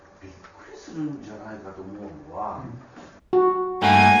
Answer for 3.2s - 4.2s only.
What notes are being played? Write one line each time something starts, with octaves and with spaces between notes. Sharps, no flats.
F#4
G2 A3 A#3 F#5 G#5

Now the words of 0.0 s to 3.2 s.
びっくりするんじゃないかと思うのは、